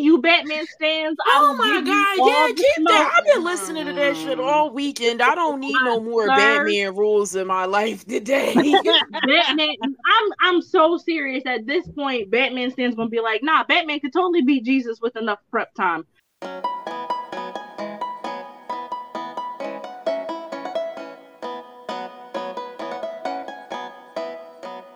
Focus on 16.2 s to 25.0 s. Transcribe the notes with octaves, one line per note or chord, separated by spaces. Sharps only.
F#3 C#4
B5
E3 B3 G#5
B5
F#3 B3 G#5
G#5
E3 G#3
B5
F#3 B3 G#5
E3 B3 B5
B5
E3 B3
B5
E3 G#3 C#4
F#5
F#3 C#4 E5
E4
E3 C#4 C#5
F#5
E5
E3 C#4
E3 B3
F#3 B3 F#5
F#3 B3 C#5
B4
E3 B3 C#5
F#5
E5
E3 C#4 F#5
G#5
F#3 B3 G#5
E3 B3 E5
F#3 B3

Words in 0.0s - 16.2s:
You Batman stands. Oh my god, yeah, keep that. I've been listening to that shit all weekend. I don't need no more Sir. Batman rules in my life today. Batman, I'm I'm so serious. At this point, Batman stands gonna be like, nah, Batman could totally beat Jesus with enough prep time.